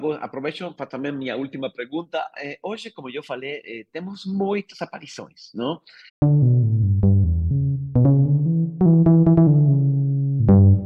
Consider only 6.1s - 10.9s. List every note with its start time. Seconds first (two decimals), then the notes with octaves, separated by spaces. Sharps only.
6.22 D3
6.42 B2
6.63 A2
6.83 G2
7.03 G2
7.24 E2
7.51 C#3
7.96 B2
8.05 C#3
8.26 D3
8.46 E3
8.81 F#3
8.86 E3
9.06 E3
9.27 E3
9.37 E3
9.47 D3
9.68 C#3
10.40 A2
10.49 G2